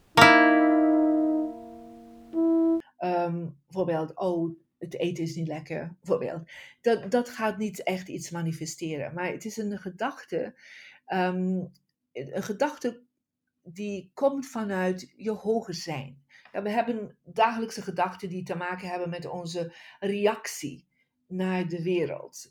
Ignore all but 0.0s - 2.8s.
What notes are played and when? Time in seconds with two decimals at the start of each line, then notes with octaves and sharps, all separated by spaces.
0.17 A#3 D#4 E4
2.35 E4